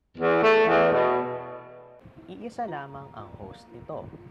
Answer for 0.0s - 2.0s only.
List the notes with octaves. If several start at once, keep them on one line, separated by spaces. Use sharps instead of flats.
E2
A3
E2
B2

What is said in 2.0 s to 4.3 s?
iisa lamang ang host nito.